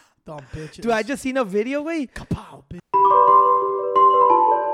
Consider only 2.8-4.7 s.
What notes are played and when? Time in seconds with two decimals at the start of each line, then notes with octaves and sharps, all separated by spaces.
2.94 G4 B5
3.05 D6
3.10 B4 D5 C6
3.28 G4 C6
3.45 B4 D5
3.62 G4
3.79 B4 D5
3.95 G4 C6
4.13 B4 D5
4.21 B5
4.30 F4 A5
4.47 A4 D5